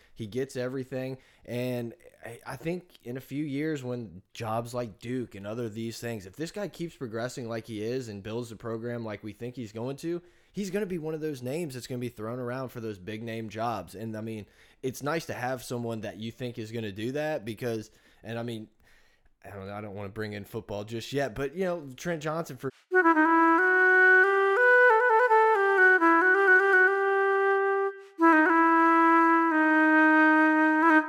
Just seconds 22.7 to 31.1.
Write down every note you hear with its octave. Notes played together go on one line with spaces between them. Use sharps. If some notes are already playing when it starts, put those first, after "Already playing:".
F#4
E4
D#4
E4
F#4
G4
B4
A4
B4
A4
B4
A4
G4
F#4
E4
F#4
G4
F#4
G4
F#4
G4
E4
D#4
F#4
E4
D#4
E4
D#4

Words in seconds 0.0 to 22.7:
He gets everything, and I- I think in a few years, when jobs like Duke and other these things, if this guy keeps progressing like he is and builds the program like we think he's going to, he's going to be one of those names that's going to be thrown around for those big name jobs. And I mean, it's nice to have someone that you think is going to do that because, and I mean, I don't. I don't want to bring in football just yet, but you know, Trent Johnson, for